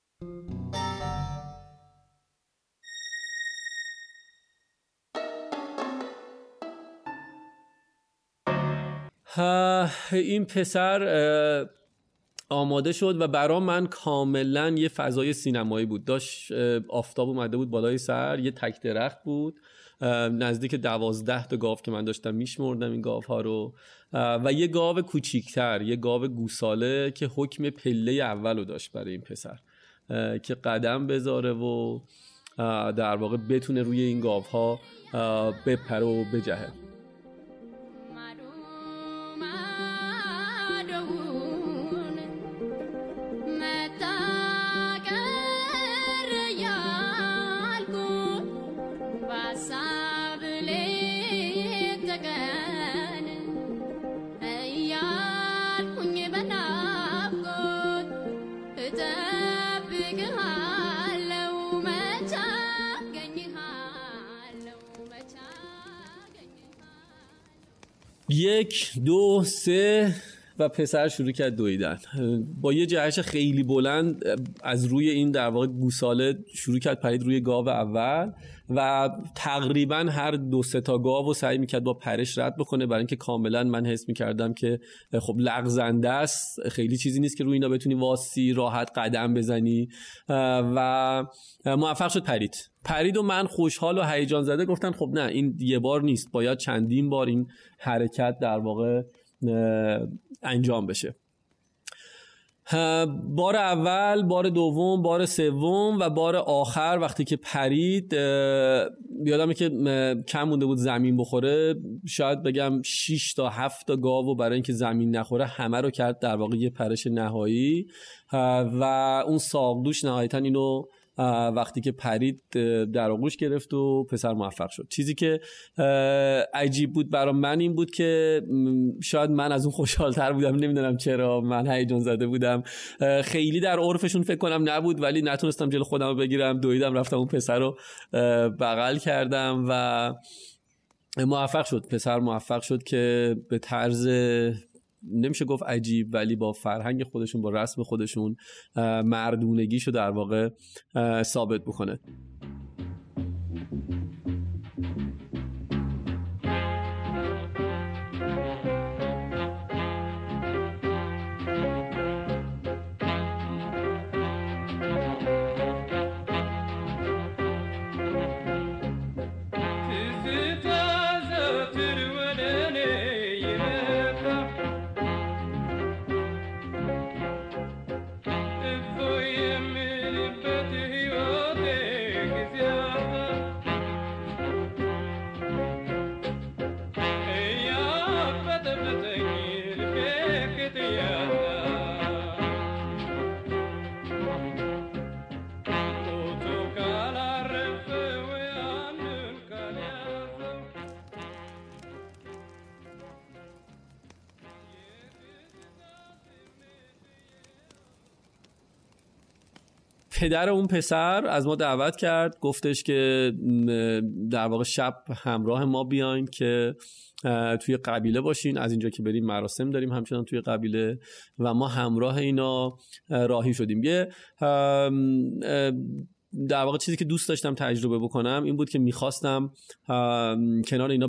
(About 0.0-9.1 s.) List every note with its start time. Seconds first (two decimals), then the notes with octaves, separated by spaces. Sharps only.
0.21 F3
0.48 F#2 B2
0.73 G3 A4 A#5
1.01 F#1 D3
2.81 A#6
5.15 D#4 A#4 E5
5.52 C#4 D4
5.78 C4 A4 C#5
6.01 B4
6.62 E4
7.06 A5
8.47 D2 F#3 C5 D#5 D6